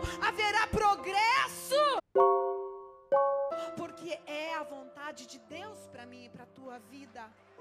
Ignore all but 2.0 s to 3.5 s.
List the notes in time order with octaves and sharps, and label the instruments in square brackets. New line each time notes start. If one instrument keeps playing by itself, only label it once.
[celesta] G4 C5 F5 A#5 C#6
C#5 G#5 C#6